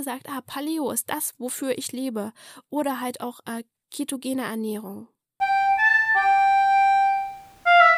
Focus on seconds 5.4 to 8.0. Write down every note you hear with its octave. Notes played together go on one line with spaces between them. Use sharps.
G5
A5
G5
F5
E5